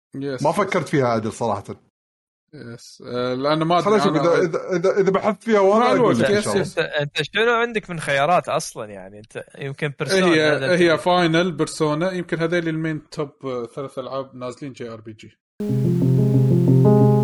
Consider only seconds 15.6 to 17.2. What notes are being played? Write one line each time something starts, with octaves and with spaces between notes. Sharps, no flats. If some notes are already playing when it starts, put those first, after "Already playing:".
Already playing: G#3
C3
F3
C3
G#3
C3
F3
C3
G#3
C3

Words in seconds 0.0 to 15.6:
yes ما فكرت فيها عادل صراحة yes آه، لأنه ما نشوف اذا اذا اذا, إذا بحثت فيها وأنا yes، yes. انت شنو عندك من خيارات أصلا؟ يعني أنت يمكن بيرسونا هي هي فاينل بيرسونا يمكن هذيل ال main top آه، ثلاث ألعاب نازلين JRPG